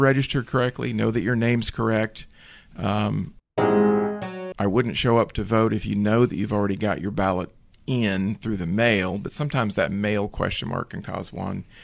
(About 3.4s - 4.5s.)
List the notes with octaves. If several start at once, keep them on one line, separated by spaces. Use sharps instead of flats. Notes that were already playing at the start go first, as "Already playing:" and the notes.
A#1 G#2 E3 G3 G#3 C4
F#3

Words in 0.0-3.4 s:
registered correctly. Know that your name's correct. Um,